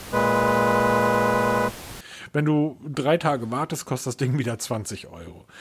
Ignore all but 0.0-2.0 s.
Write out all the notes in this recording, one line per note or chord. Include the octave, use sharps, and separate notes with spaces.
A#2 G#3 B4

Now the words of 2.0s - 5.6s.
Wenn du drei Tage wartest, kostet das Ding wieder 20 Euro.